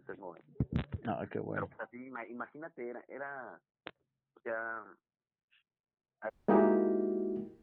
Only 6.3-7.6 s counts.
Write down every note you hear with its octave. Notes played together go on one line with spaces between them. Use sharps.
G#3 A#3 D#4 E4 F#4 G4